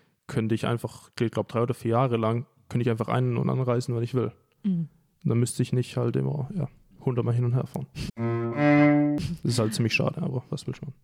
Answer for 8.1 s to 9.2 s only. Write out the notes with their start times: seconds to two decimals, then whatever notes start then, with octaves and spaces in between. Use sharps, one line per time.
8.18 A#2
8.55 D3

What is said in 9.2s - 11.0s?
Das ist halt ziemlich schade, aber was will schon.